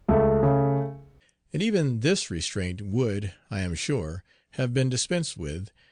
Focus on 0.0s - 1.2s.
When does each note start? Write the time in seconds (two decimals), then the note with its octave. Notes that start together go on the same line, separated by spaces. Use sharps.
0.09 C#2 A3
0.43 C#3